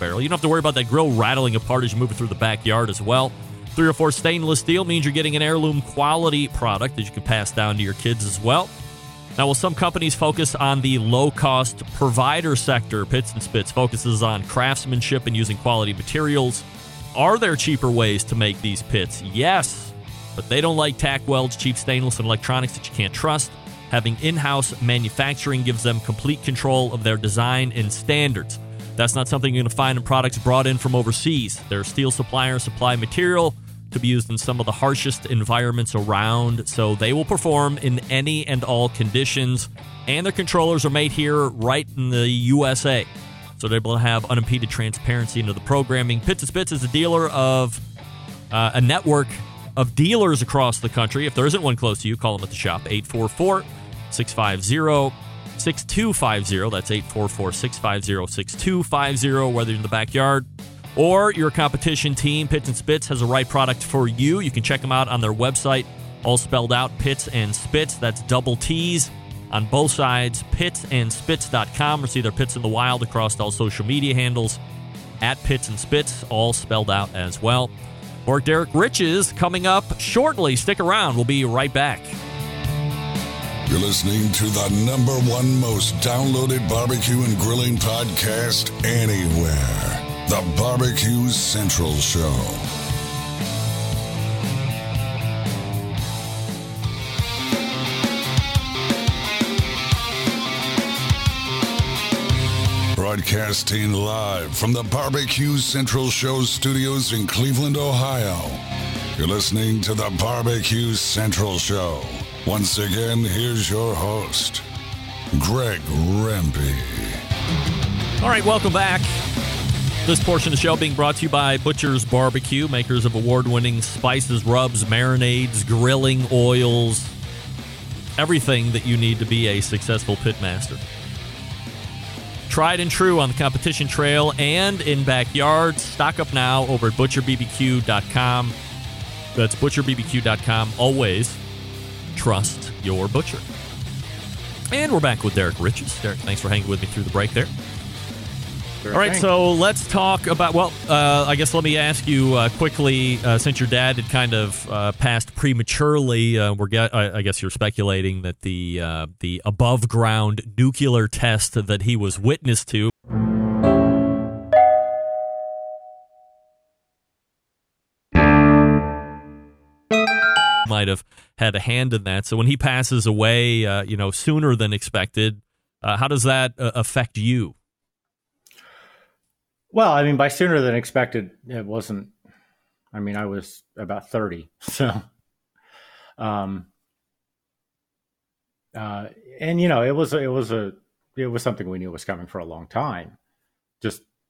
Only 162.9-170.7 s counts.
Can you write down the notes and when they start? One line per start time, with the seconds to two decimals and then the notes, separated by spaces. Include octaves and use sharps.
163.07 B1 A2 F3
163.63 E2 C#4 E4 G4 C#5 E5
164.53 D#5 F#5
168.15 D2 D4
169.91 A3 E5 D#6
170.07 G5
170.22 F6
170.36 G#5 F#7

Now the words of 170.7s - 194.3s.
might have had a hand in that. So when he passes away, uh, you know, sooner than expected, uh, how does that uh, affect you? Well, I mean, by sooner than expected, it wasn't I mean, I was about 30. So, um, uh, and you know, it was, it was a, it was something we knew was coming for a long time. Just,